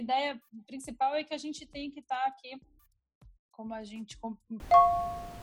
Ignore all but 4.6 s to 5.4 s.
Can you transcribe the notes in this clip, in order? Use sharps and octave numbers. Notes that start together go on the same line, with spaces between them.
F5 C#6